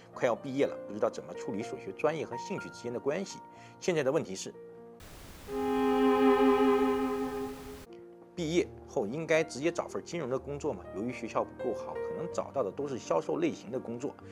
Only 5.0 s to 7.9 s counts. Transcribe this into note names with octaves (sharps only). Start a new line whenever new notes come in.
C4 G#4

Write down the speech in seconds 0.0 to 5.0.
快要毕业了，不知道怎么处理所学专业和兴趣之间的关系。现在的问题是。